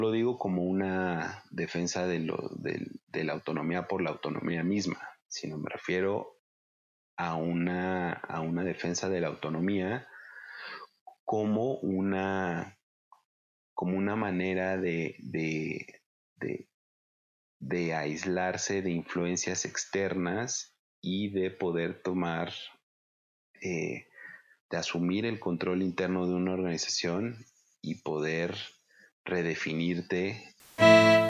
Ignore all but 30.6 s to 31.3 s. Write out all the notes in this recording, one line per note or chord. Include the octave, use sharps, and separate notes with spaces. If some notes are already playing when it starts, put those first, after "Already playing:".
A2 F3 A3 E4 E5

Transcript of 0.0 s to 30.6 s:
lo digo como una defensa de, la autonomía por la autonomía misma, sino me refiero a una, a una defensa de la autonomía como una, como una manera de, de aislarse de influencias externas y de poder tomar, eh, de asumir el control interno de una organización y poder redefinirte